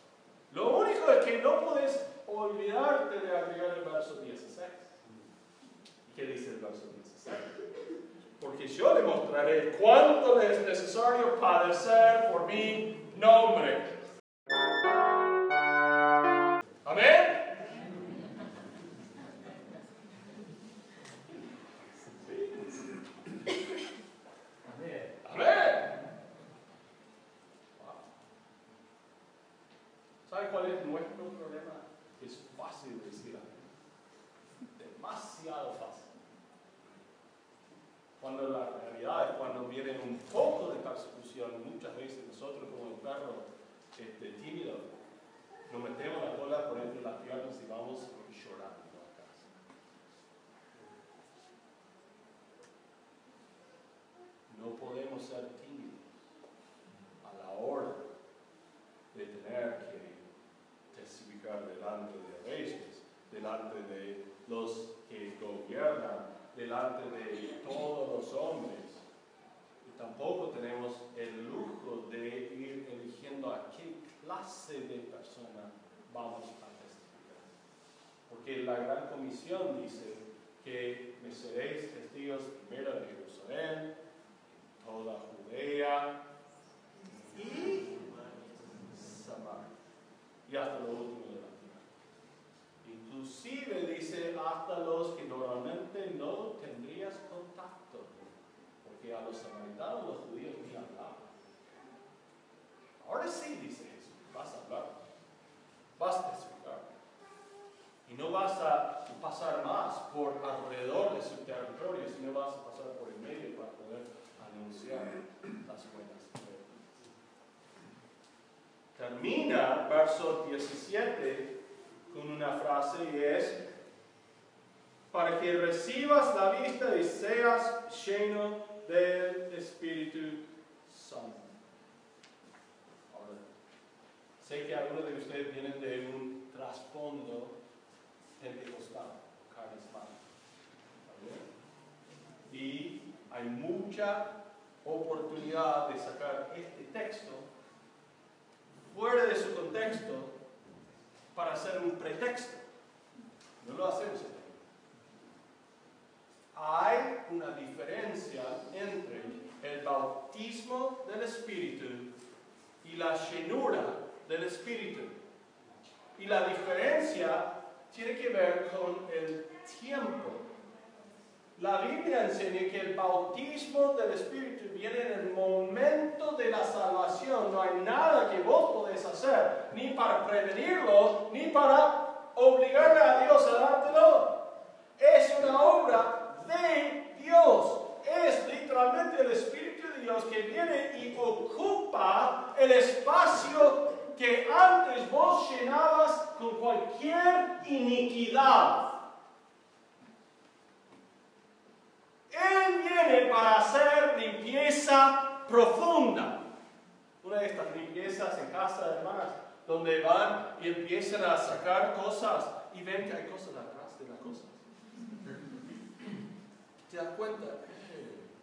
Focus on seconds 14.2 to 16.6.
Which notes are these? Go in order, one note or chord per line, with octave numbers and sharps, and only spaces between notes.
D#2 C#3 A6
F#3 G#3 A#3 F#4
D3 F#5
F4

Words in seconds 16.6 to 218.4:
Amén. Amén. ¿Sabe cuál es nuestro problema? Es fácil decir Demasiado fácil. Cuando la realidad es cuando viene un poco muchas veces nosotros como un perro este, tímido, nos metemos la cola por entre las piernas y vamos llorando a casa. No podemos ser tímidos a la hora de tener que testificar delante de reyes, delante de los que gobiernan delante de todos los hombres. Tampoco tenemos el lujo de ir eligiendo a qué clase de persona vamos a testificar. Porque la gran comisión dice que me seréis testigos primero de Jerusalén, toda Judea y Samaria, y hasta lo último de la tierra. Inclusive dice hasta los que normalmente no tendrías contacto, porque a los samaritanos los judíos ni hablaban. Ahora sí, dice Jesús, vas a hablar, vas a testificar. Y no vas a pasar más por alrededor de su territorio, sino vas a pasar por el medio para poder anunciar las buenas Termina verso 17 con una frase y es, para que recibas la vista y seas lleno del Espíritu Santo. Ahora, sé que algunos de ustedes vienen de un trasfondo pentecostal, carismático. Y hay mucha oportunidad de sacar este texto fuera de su contexto para hacer un pretexto. No lo hacemos Hay una diferencia entre el bautismo del Espíritu y la llenura del Espíritu. Y la diferencia tiene que ver con el tiempo. La Biblia enseña que el bautismo del Espíritu viene en el momento de la salvación. No hay nada que vos podés hacer, ni para prevenirlo, ni para obligarle a Dios a dártelo. Es una obra. El Espíritu de Dios que viene y ocupa el espacio que antes vos llenabas con cualquier iniquidad. Él viene para hacer limpieza profunda. Una de estas limpiezas en casa, hermanas, donde van y empiezan a sacar cosas y ven que hay cosas atrás de las cosas. ¿Te das cuenta?